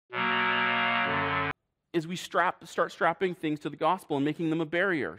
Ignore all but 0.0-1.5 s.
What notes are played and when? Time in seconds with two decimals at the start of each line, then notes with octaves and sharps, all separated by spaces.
0.12 B2 F#3 A#3
1.05 F#2 D3 F#3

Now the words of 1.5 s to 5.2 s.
is we strap, start strapping things to the gospel and making them a barrier.